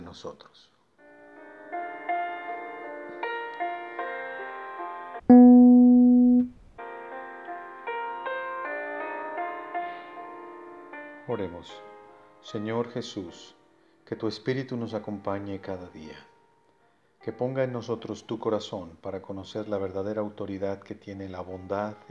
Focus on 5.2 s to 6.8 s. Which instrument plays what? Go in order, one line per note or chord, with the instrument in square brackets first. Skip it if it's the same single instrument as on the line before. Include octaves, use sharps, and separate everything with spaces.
[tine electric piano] B3